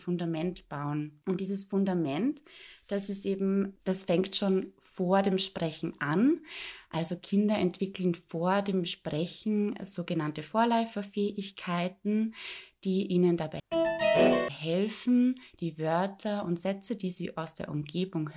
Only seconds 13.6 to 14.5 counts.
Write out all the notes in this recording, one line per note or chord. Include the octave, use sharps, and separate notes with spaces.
E4
A5
D#5 E5 A#5
D3 E3 F#3 G#3 B3 G4
D4 F#4 C5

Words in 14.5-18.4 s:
helfen, die Wörter und Sätze, die sie aus der Umgebung